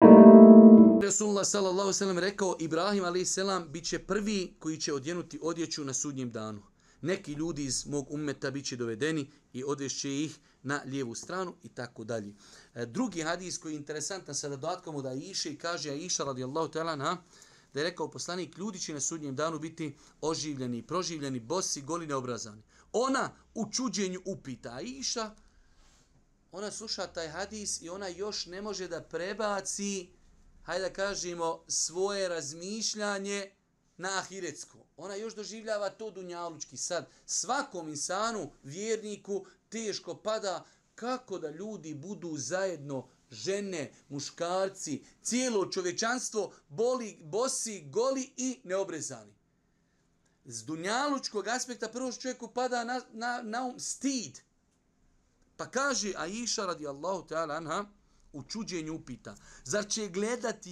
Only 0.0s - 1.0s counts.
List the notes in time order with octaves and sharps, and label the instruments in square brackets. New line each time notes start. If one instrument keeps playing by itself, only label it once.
[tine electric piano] G3 A3 A#3 D#4 E4